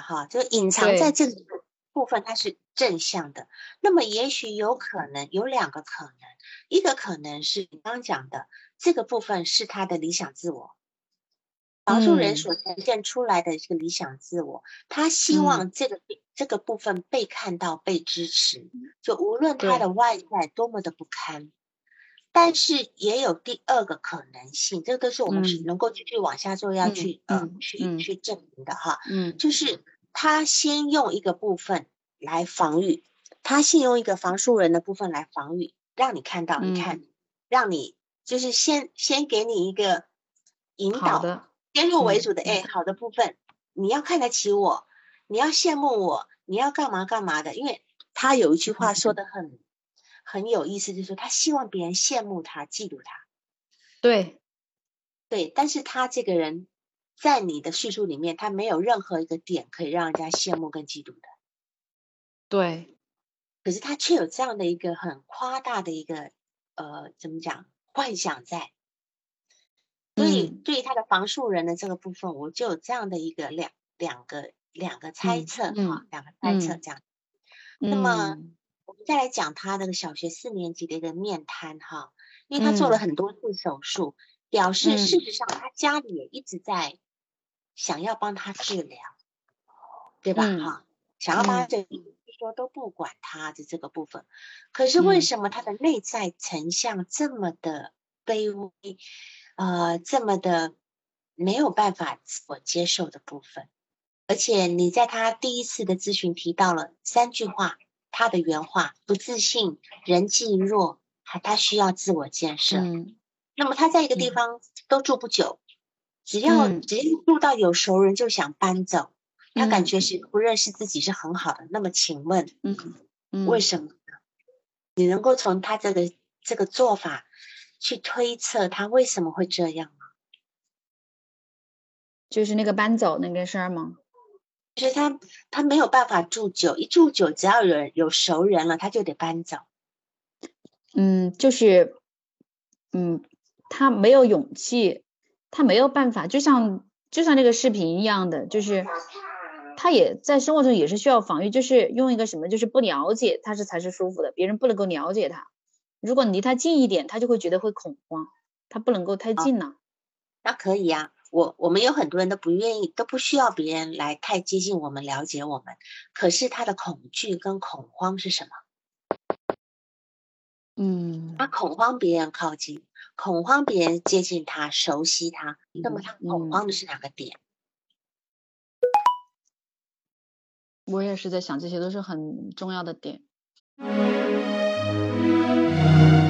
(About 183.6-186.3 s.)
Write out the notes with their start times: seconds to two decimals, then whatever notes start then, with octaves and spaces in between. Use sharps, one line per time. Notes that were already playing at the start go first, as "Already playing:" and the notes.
183.77 G#3 B3 C#4
184.30 D#5
184.75 G#2
185.06 B3 E4
185.61 F#2 D#3 F5 F#5